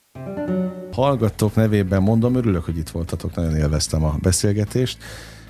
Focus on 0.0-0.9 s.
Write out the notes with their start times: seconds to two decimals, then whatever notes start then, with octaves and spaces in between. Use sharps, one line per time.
0.15 C3
0.26 G3
0.37 D4
0.48 F#3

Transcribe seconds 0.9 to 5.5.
hallgatók nevében mondom, örülök, hogy itt voltatok, nagyon élveztem a beszélgetést.